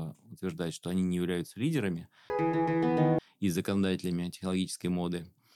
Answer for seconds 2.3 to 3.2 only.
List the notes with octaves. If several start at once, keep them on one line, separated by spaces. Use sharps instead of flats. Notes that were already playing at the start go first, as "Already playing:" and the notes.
Already playing: G#4 B4
E3
E3
E3
B3
D#3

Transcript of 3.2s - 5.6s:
и законодателями технологической моды.